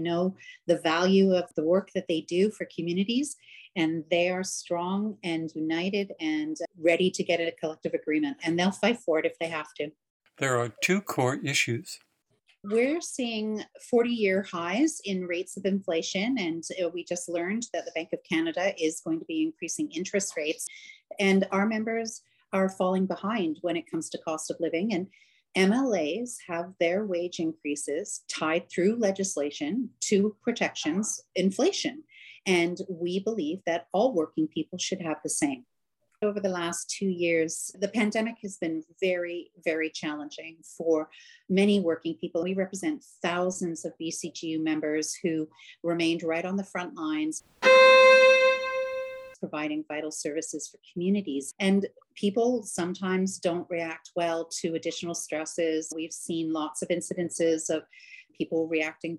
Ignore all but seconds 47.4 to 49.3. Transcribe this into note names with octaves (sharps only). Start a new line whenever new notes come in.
C5